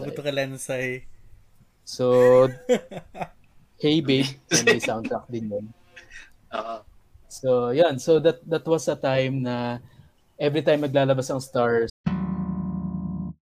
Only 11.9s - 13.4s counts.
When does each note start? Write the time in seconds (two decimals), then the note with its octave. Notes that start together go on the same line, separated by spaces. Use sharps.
12.06 A1 D#2 F#3 G3